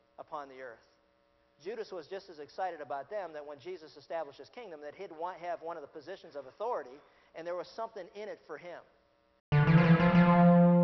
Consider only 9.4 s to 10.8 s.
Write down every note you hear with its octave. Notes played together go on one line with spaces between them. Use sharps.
D3
E3
F3
E3
F3
F3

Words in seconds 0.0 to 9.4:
upon the earth. Judas was just as excited about them that when Jesus established his kingdom, that he'd want, have one of the positions of authority, and there was something in it for him.